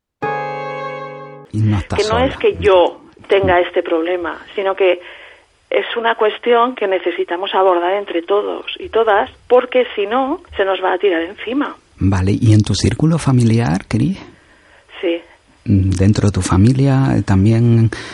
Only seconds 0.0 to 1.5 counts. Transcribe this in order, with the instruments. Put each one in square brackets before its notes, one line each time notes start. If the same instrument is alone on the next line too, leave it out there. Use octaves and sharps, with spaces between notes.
[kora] D3 B3 [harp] G#4 [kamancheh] C5 C#5